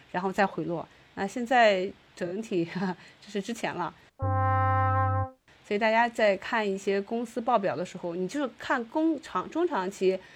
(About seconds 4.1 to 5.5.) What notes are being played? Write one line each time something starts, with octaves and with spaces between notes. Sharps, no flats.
G2 C4